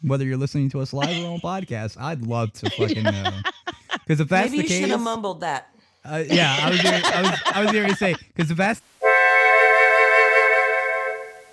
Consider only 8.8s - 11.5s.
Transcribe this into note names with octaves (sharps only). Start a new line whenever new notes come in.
A4 C5 E5 F#5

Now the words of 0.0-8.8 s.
Whether you're listening to us live or on podcast, I'd love to fucking know. Because if that's Maybe the you should case, have mumbled that. uh, yeah, I was, gonna, I was, I was going to say, because if that's